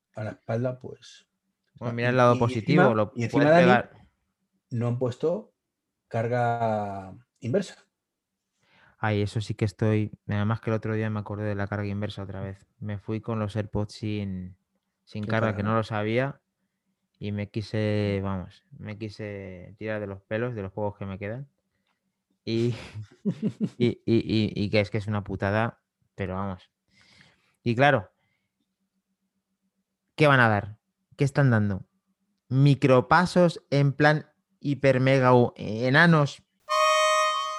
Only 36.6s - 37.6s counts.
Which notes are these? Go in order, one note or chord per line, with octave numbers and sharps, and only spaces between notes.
D#5 C6 C#6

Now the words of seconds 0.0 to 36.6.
a la espalda, pues... Bueno, mira el lado positivo. lo y encima de no han puesto carga inversa. Ay, eso sí que estoy. Además que el otro día me acordé de la carga inversa otra vez. Me fui con los AirPods sin, sin carga, que no lo sabía. Y me quise, vamos, me quise tirar de los pelos de los juegos que me quedan. Y, y, y, y, que es que es una putada, pero vamos. Y claro, ¿qué van a dar? ¿Qué están dando? Micropasos en plan hiper mega enanos